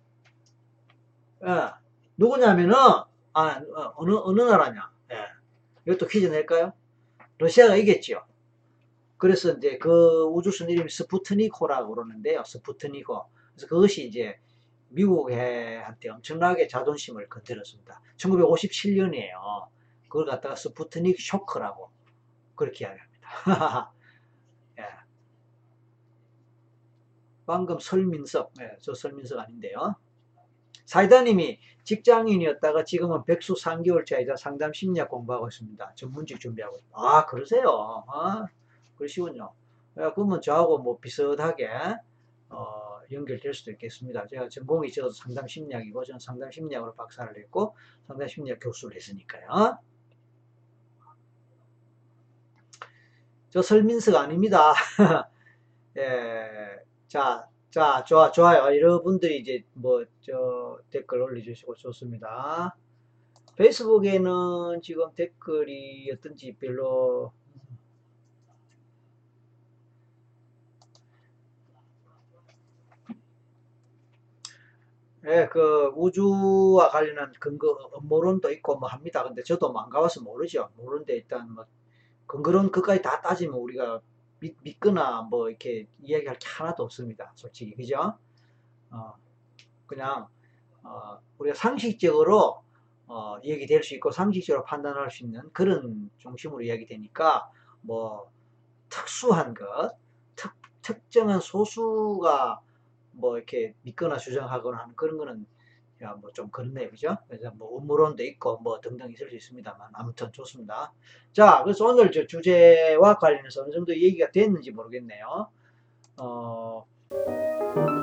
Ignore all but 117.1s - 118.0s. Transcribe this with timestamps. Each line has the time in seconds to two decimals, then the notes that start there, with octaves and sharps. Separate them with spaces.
117.11 G4 C#5 D5
117.26 B3 D#4 D#5
117.61 F4 G#4
117.76 D#3 B3 D#4 F4 F#4 G#4 D5
117.88 D4 E6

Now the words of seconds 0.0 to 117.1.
예. 누구냐면은 아, 어, 어느 어느 나라냐? 예. 이것도 퀴즈 낼까요? 러시아가 이겼죠. 그래서 이제 그 우주선 이름이 스푸트니크라고 그러는데요. 스푸트니크. 그래서 그것이 이제 미국한테 엄청나게 자존심을 건드렸습니다. 1957년이에요. 그걸 갖다가 스푸트닉 쇼크라고 그렇게 이야기합니다. 예. 방금 설민석, 예, 저 설민석 아닌데요. 사이다님이 직장인이었다가 지금은 백수 3개월 차이자 상담 심리학 공부하고 있습니다. 전문직 준비하고 있습니다. 아, 그러세요. 아, 그러시군요. 예, 그러면 저하고 뭐 비슷하게, 어, 연결될 수도 있겠습니다. 제가 전공이 저 상담 심리학이고, 저는 상담 심리학으로 박사를 했고, 상담 심리학 교수를 했으니까요. 저 설민석 아닙니다. 예, 자, 자, 좋아, 좋아요. 여러분들이 이제 뭐, 저, 댓글 올려주시고 좋습니다. 페이스북에는 지금 댓글이 어떤지 별로, 예, 그, 우주와 관련한 근거, 업무론도 있고 뭐 합니다. 근데 저도 뭐 안 가봐서 모르죠. 모르는데 일단 뭐, 근거론 그까지 다 따지면 우리가 믿, 믿거나 뭐 이렇게 이야기할 게 하나도 없습니다. 솔직히. 그죠? 어, 그냥, 어, 우리가 상식적으로, 어, 얘기 될 수 있고 상식적으로 판단할 수 있는 그런 중심으로 이야기 되니까 뭐, 특수한 것, 특, 특정한 소수가 뭐 이렇게 믿거나 주장하거나 하는 그런 거는 뭐 좀 그렇네요. 그죠? 그래서 뭐 음모론도 있고 뭐 등등 있을 수 있습니다만 아무튼 좋습니다. 자, 그래서 오늘 저 주제와 관련해서 어느 정도 얘기가 됐는지 모르겠네요. 어,